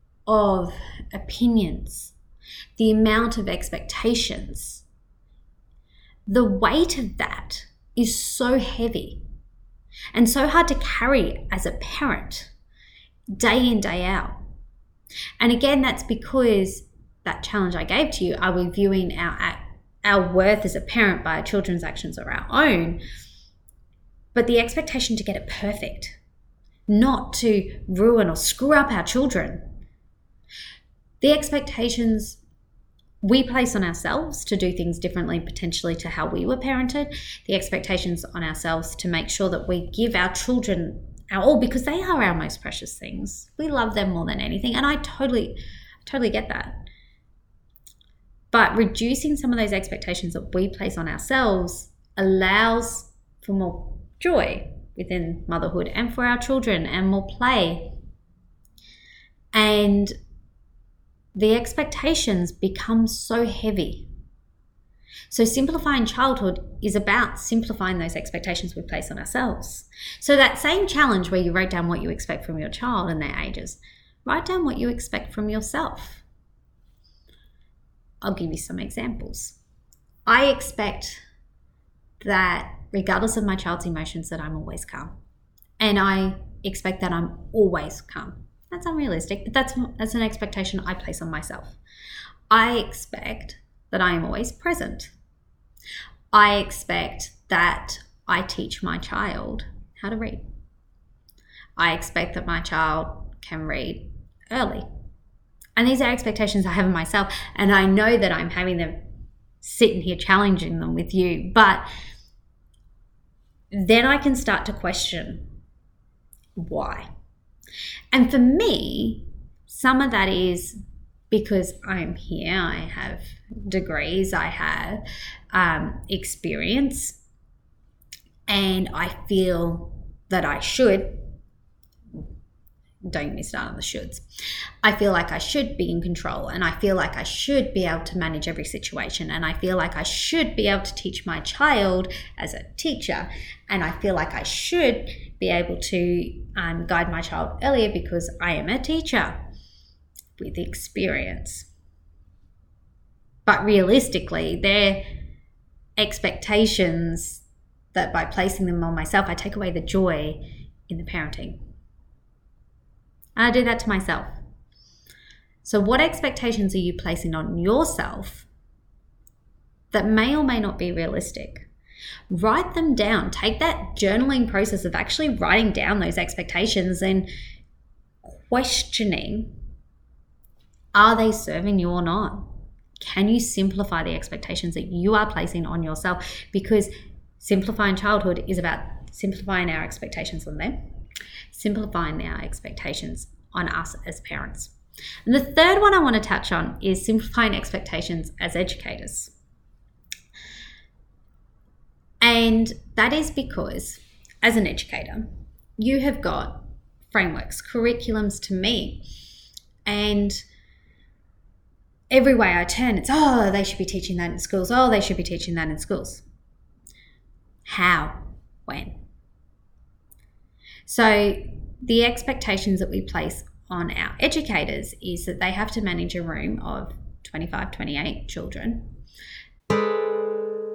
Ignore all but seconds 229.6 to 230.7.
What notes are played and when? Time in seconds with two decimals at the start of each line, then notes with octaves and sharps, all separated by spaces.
229.70 G#3 G#4 A4 B4 C5 D5